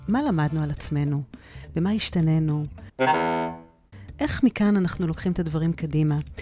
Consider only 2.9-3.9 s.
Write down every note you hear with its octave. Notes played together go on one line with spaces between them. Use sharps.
C3
D#3
E2